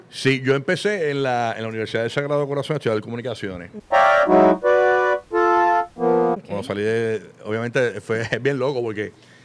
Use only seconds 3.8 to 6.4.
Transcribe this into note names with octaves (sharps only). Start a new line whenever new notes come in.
C#5 D5 E5 F5 G5 A#5
F#3 G#3 D#4 E4 F#4
F#4 B4 D5
F4 A4
F3 A#3 B3